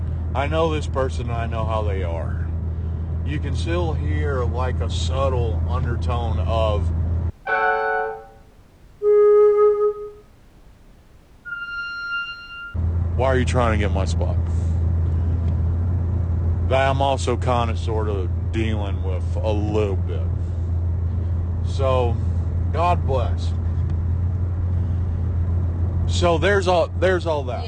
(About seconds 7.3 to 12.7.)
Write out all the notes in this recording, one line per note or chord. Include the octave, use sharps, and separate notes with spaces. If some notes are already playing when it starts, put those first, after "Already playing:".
A4 C#5 F#5 G5
G#4
F6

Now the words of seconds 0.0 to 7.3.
I know this person, I know how they are. You can still hear like a subtle undertone of,